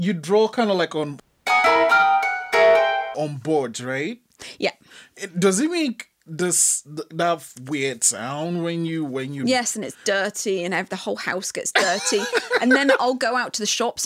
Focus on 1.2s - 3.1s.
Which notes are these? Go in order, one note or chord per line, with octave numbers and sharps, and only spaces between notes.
F#5 G#5 A#5 D#6
E4 A#4 B5
G5 A#5 D#6 F6
F#5
F#4 G#4 A#4 E5
C5 G5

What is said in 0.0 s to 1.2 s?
you draw kind of like on